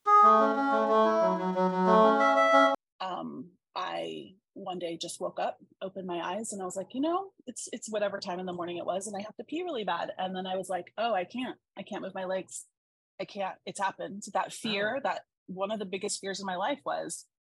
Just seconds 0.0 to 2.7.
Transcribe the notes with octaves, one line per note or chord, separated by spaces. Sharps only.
G#4
A3
C#4
C#4
A3
A3
E4
F#3
F#3
F#3
F#3
A3
C#4
E5
E5
C#4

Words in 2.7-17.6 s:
Um, I one day just woke up, opened my eyes, and I was like, you know, it's it's whatever time in the morning it was, and I have to pee really bad. And then I was like, oh, I can't, I can't move my legs, I can't. It's happened. That fear, oh. that one of the biggest fears in my life was